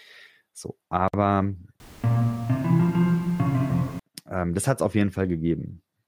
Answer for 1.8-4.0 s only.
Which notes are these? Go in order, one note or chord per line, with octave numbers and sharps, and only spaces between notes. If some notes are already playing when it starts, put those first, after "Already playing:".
A#2
C3
E3
F3
F3
C#3
C3
F2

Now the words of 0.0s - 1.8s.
So, aber